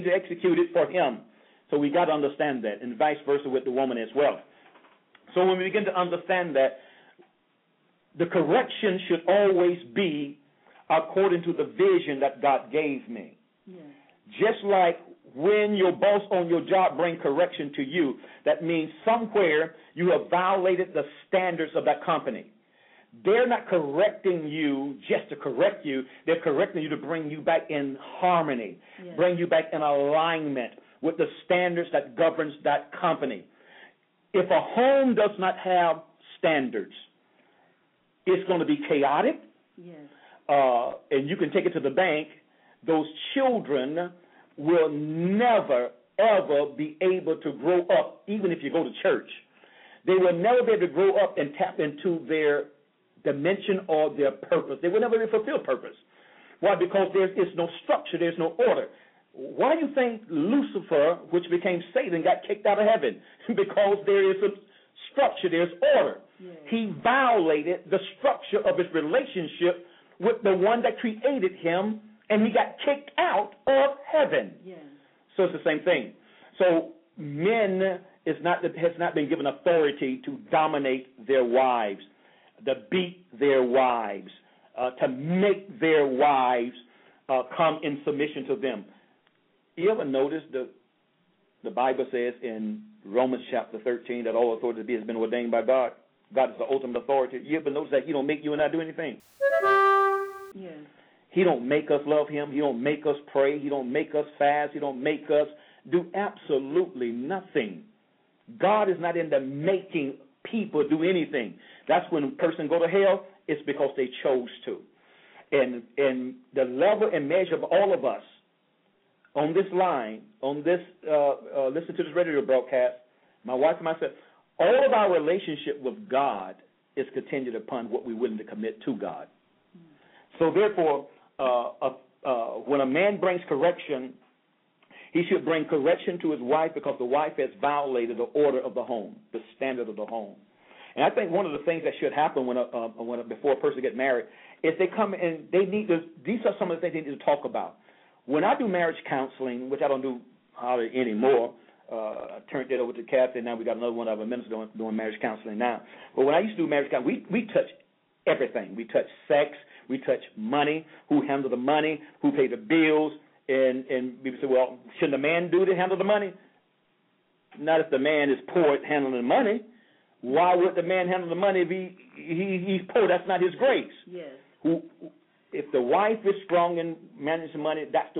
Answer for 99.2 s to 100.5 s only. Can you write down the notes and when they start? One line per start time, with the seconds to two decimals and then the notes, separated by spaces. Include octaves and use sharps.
99.41 C#5
99.51 E5
99.61 G4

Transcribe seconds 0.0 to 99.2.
to execute it for him. So we got to understand that, and vice versa with the woman as well. So when we begin to understand that, the correction should always be according to the vision that God gave me. Yes. Just like when your boss on your job bring correction to you, that means somewhere you have violated the standards of that company. They're not correcting you just to correct you. They're correcting you to bring you back in harmony, Yes. bring you back in alignment with the standards that governs that company. If a home does not have standards, it's going to be chaotic, Yes. uh, and you can take it to the bank. Those children will never, ever be able to grow up, even if you go to church. They will never be able to grow up and tap into their dimension or their purpose. They will never be able fulfill purpose. Why? Because there is no structure, there's no order. Why do you think Lucifer, which became Satan, got kicked out of heaven? because there is a structure, there's order. Yes. He violated the structure of his relationship with the one that created him, and he got kicked out of heaven. Yes. So it's the same thing. So men is not has not been given authority to dominate their wives, to beat their wives, uh, to make their wives uh, come in submission to them. You ever notice the the Bible says in Romans chapter 13 that all authority has been ordained by God. God is the ultimate authority. You ever notice that He don't make you and I do anything?